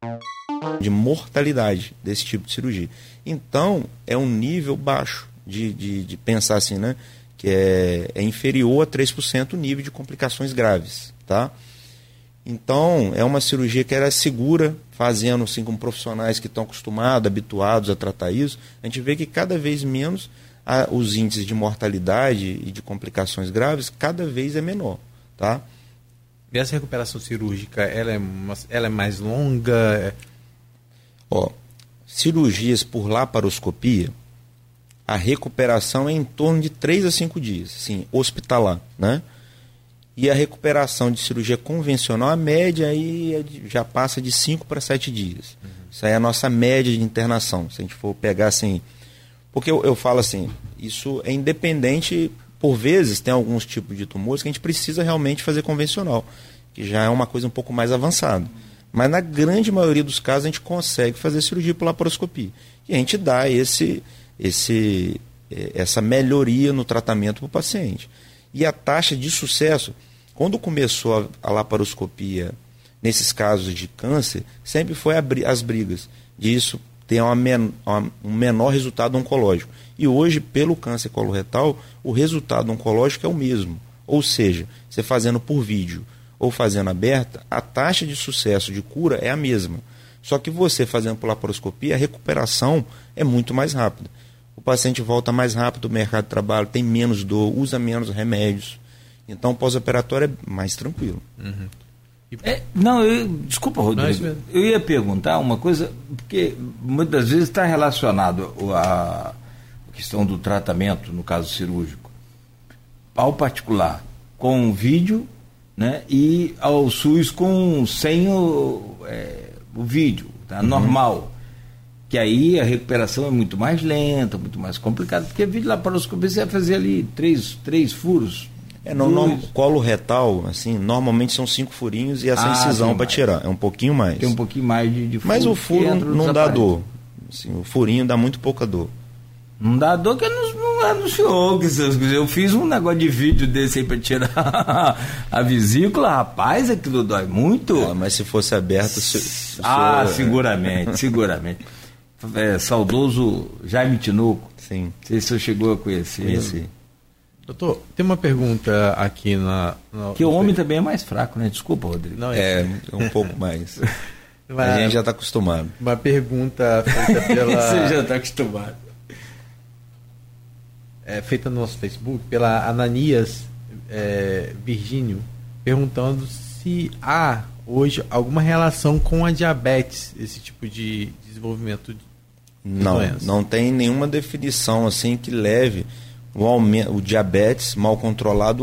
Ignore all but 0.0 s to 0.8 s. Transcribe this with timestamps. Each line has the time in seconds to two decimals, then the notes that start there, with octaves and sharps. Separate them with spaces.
0.02 A#2
0.21 C#6 B6
0.49 D4
0.62 D#3 E3 D#4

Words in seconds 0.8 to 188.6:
de mortalidade desse tipo de cirurgia. Então, é um nível baixo de, de, de pensar assim, né? Que é, é inferior a 3% o nível de complicações graves, tá? Então, é uma cirurgia que era segura, fazendo assim com profissionais que estão acostumados, habituados a tratar isso. A gente vê que cada vez menos a, os índices de mortalidade e de complicações graves cada vez é menor, tá? E essa recuperação cirúrgica, ela é, uma, ela é mais longa? Ó, cirurgias por laparoscopia, a recuperação é em torno de 3 a 5 dias, sim, hospitalar, né? E a recuperação de cirurgia convencional, a média aí é já passa de 5 para 7 dias. Uhum. Isso aí é a nossa média de internação, se a gente for pegar assim. Porque eu, eu falo assim, isso é independente, por vezes tem alguns tipos de tumores que a gente precisa realmente fazer convencional, que já é uma coisa um pouco mais avançada. Mas na grande maioria dos casos a gente consegue fazer cirurgia por laparoscopia. E a gente dá esse, esse, eh, essa melhoria no tratamento para o paciente. E a taxa de sucesso, quando começou a, a laparoscopia nesses casos de câncer, sempre foi a, as brigas disso ter uma men, uma, um menor resultado oncológico. E hoje, pelo câncer coloretal, o resultado oncológico é o mesmo. Ou seja, você fazendo por vídeo ou fazendo aberta, a taxa de sucesso de cura é a mesma. Só que você fazendo por laparoscopia, a recuperação é muito mais rápida. O paciente volta mais rápido do mercado de trabalho, tem menos dor, usa menos remédios. Então, pós-operatório é mais tranquilo. Uhum. É, não, eu, desculpa, Rodrigo. Não, eu ia perguntar uma coisa, porque muitas vezes está relacionado a questão do tratamento, no caso cirúrgico, ao particular, com o vídeo né? E ao SUS com sem o, é, o vídeo, tá? Uhum. Normal. Que aí a recuperação é muito mais lenta, muito mais complicada, porque vídeo laparoscopia você vai fazer ali três, três furos. É, no, no, colo retal, assim, normalmente são cinco furinhos e essa ah, incisão para tirar. É um pouquinho mais. Tem um pouquinho mais de, de furo. Mas o furo não dá dor. Assim, o furinho dá muito pouca dor. Não dá dor porque não, não que eu fiz um negócio de vídeo desse aí pra tirar a vesícula, rapaz, aquilo dói muito. Ah, mas se fosse aberto, se, se Ah, seguramente, seguramente. É, saudoso Jaime Tinoco. Sim. Não sei se o senhor chegou a conhecer. Conheci. Doutor, tem uma pergunta aqui na. na que o homem também é mais fraco, né? Desculpa, Rodrigo. Não, é, é um pouco mais. a gente já está acostumado. Uma pergunta feita pela. Você já está acostumado. É, feita no nosso Facebook pela Ananias é, Virgínio, perguntando se há hoje alguma relação com a diabetes, esse tipo de desenvolvimento de não, doença. não tem nenhuma definição assim que leve o, aumento, o diabetes mal controlado,